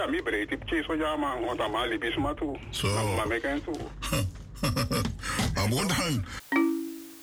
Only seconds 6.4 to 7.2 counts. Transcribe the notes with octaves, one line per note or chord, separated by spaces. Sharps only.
C#4 E4